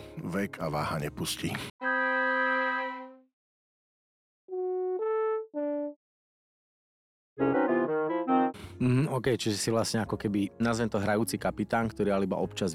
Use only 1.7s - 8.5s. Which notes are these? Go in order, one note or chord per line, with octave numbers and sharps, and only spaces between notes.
C4 B5 D#6 G6 G#6
F#4
A4
D4
C2 F2 C3 C#4 G#4
F#3 C4 C#4 D#4 B4
C3 E3 B3 F4
D#3
F3 E4
D#3 F3 C4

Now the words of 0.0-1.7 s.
vek a váha nepustí.